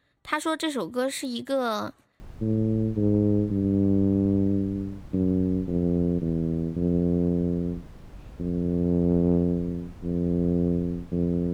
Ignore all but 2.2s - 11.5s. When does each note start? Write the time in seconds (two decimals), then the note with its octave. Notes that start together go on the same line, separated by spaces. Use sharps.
2.41 A2
2.96 G#2
3.51 G2
5.13 F#2
5.68 F2
6.22 E2
6.77 F2
8.40 F2
10.03 F2
11.12 F2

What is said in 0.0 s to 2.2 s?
他说这首歌是一个